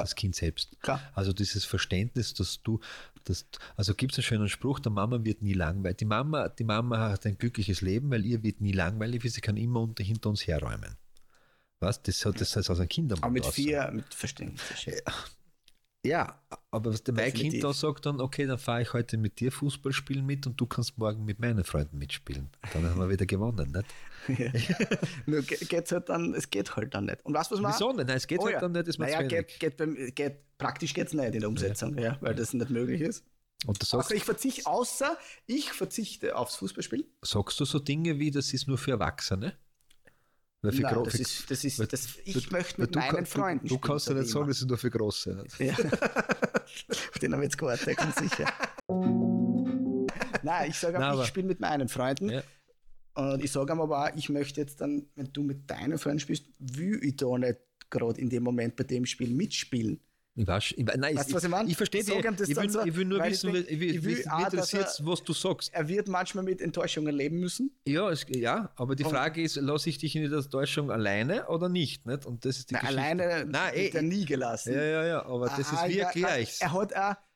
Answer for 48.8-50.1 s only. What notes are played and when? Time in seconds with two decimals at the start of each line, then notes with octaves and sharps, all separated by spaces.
48.89 F#3
49.06 A#2
49.22 F#3
49.37 B3
49.54 C4
49.69 C4
49.85 G3